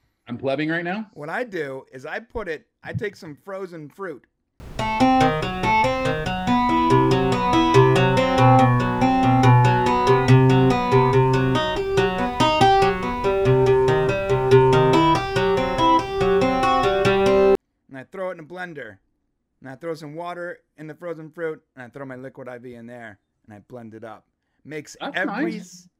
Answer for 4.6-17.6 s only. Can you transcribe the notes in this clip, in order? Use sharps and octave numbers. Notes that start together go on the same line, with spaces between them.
A3
C4
D#3
F#3
A3
C4
D#3
F#3
B3
E4
C3
F#3
B3
E4
C3
F#3
C4
B2
B2
F#3
C4
B2
B2
F#3
B3
C3
C3
F#3
B3
C3
C3
F#3
D#4
G4
F#3
B3
D#4
G4
F#3
B3
G3
C3
C3
D#3
G3
C3
C3
D#3
E4
G4
F#3
C4
E4
G4
F#3
C4
F#4
G3
G3
C4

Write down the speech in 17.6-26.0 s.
and I throw it in a blender and I throw some water in the frozen fruit and I throw my liquid IV in there and I blend it up. Makes That's every nice.